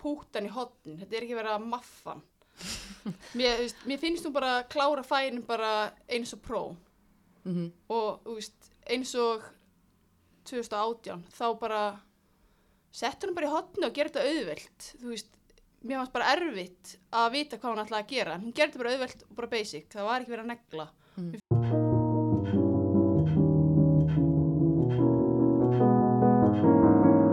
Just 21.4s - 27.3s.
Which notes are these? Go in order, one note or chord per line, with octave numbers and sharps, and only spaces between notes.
A#2
A#3 D#4
A#2
A#3 D#4
G2
G3 C#4 E4
G2
G3 C#4 E4
D#2
D#3 G3 C#4
D#2
D#3 G3 C#4
D#2
C#3 E3
D#2
C#3 E3
B2
A#3 C#4 E4
B2
A#3 C#4 E4
B2
G#3 B3
B2
G#3 B3
G#2
E3 A#3 C#4
G#2
E3 A#3 C#4